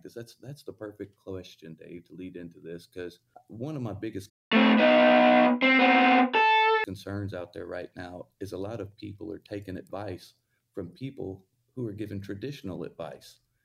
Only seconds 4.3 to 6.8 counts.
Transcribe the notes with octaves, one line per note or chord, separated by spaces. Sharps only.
A3 C4
B3 D#4
C4
B3 C4
A4